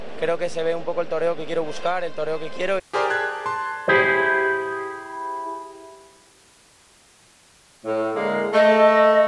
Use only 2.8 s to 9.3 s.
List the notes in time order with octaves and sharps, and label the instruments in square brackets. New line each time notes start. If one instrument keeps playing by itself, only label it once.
[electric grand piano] G4 G#4 A#4 C5 D5
A5 F#6 G#6
A5 C6
[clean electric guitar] E4 G4 G#4 C5
[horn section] A2
D3 G#3 A#3
[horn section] A3 [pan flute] D#5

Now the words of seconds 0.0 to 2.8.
creo que se ve un poco el toreo que quiero buscar, el toreo que quiero